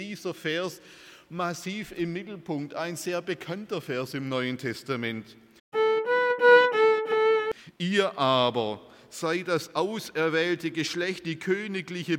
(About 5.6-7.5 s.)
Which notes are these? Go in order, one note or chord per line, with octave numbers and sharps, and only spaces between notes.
A4
B4
B4
A4
A4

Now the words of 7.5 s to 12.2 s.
Ihr aber seid das auserwählte Geschlecht, die königliche